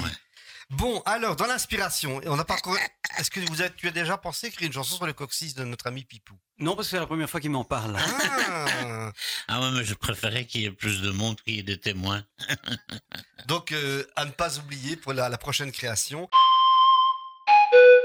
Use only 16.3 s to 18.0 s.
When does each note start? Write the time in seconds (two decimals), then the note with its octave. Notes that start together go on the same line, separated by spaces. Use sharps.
16.33 C6
17.48 G#5
17.72 B4